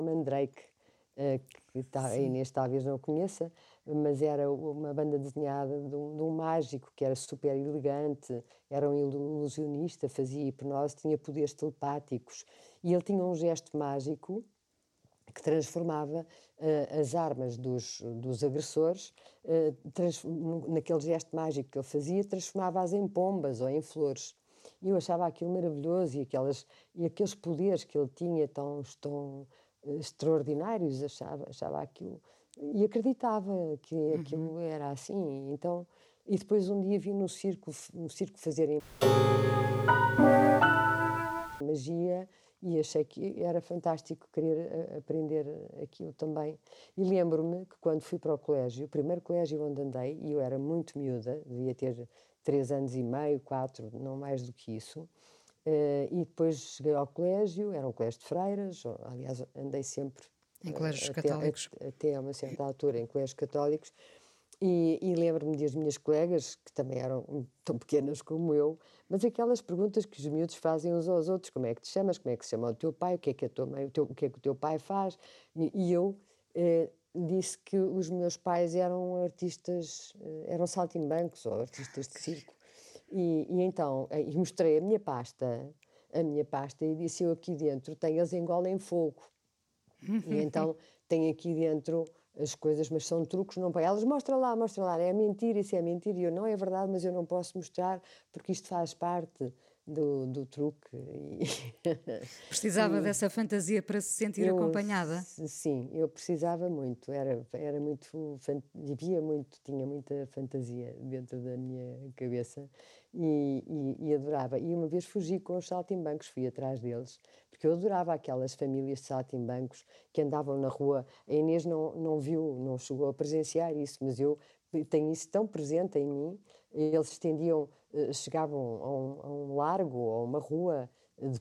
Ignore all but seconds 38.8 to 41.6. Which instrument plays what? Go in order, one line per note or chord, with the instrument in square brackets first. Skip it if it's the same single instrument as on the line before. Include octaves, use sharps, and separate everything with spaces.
[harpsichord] A1 C3 E5 [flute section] G#4
[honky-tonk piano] A#5 B5 F#6
[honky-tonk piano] B3 D4 [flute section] G4 C#5 D#5
[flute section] E4 [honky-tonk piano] A5 E6 F#6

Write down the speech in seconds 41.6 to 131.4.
magia e achei que era fantástico querer eh, aprender aquilo também. E lembro-me que quando fui para o colégio, o primeiro colégio onde andei, e eu era muito miúda, devia ter três anos e meio, quatro, não mais do que isso, Uh, e depois cheguei ao colégio, era um colégio de freiras, aliás, andei sempre. Em colégios católicos? Até, até a uma certa altura, em colégios católicos, e, e lembro-me das minhas colegas, que também eram tão pequenas como eu, mas aquelas perguntas que os miúdos fazem uns aos outros: como é que te chamas, como é que se chama o teu pai, o que é que a tua mãe, o, teu, o que é que o teu pai faz. E, e eu eh, disse que os meus pais eram artistas, eh, eram saltimbancos ou artistas de circo. E, e então, eh, e mostrei a minha pasta, a minha pasta, e disse: eu aqui dentro tenho as engolem fogo. e então tem aqui dentro as coisas, mas são truques, não para elas. Mostra lá, mostra lá, é mentira, isso é mentira. E eu, não é verdade, mas eu não posso mostrar porque isto faz parte do, do truque. Precisava e, dessa fantasia para se sentir eu, acompanhada? Sim, eu precisava muito, era, era muito, vivia muito, tinha muita fantasia dentro da minha cabeça e, e, e, adorava. E uma vez fugi com os saltimbancos, fui atrás deles, porque eu adorava aquelas famílias de saltimbancos que andavam na rua. A Inês não, não viu, não chegou a presenciar isso, mas eu tenho isso tão presente em mim. Eles estendiam, eh, chegavam a um, a um largo ou a uma rua de